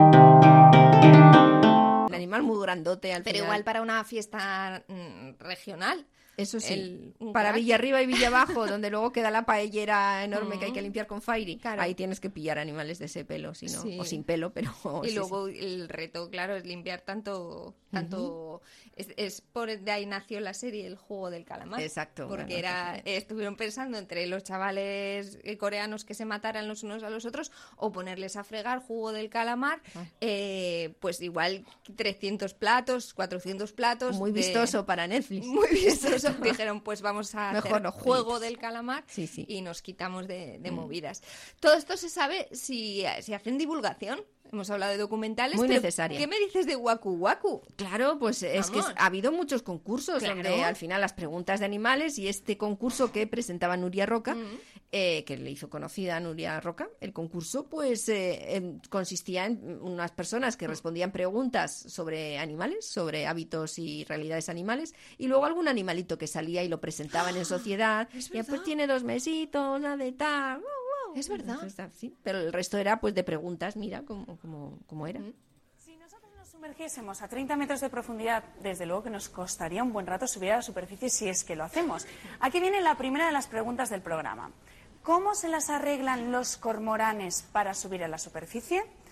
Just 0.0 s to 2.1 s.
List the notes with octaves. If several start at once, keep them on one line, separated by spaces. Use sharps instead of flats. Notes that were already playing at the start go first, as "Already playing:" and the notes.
Already playing: D#3 G3
C3
D#3 G3
C3 A#4
A4
D#3 G3
D4
D#3 C4
A3